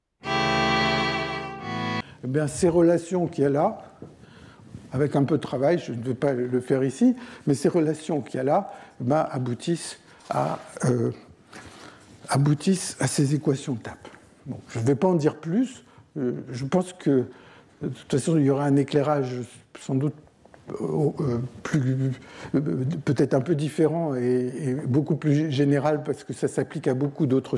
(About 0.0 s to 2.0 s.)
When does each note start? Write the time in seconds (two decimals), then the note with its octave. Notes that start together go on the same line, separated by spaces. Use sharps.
0.25 D2 C#3 E3 A3 E4 G4
1.61 A2 E3 B3 E4 F#4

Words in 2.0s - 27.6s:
eh bien, ces relations qu'il y a là, avec un peu de travail, je ne vais pas le faire ici, mais ces relations qu'il y a là eh aboutissent, euh, aboutissent à ces équations TAP. Bon, je ne vais pas en dire plus, euh, je pense que de toute façon, il y aura un éclairage sans doute euh, peut-être un peu différent et, beaucoup plus général parce que ça s'applique à beaucoup d'autres